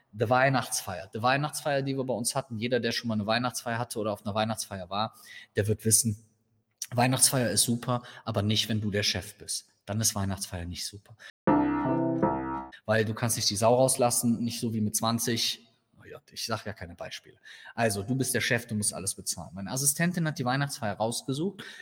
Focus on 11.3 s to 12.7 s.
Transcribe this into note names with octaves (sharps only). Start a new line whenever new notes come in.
C2 D4
C3 E3
C2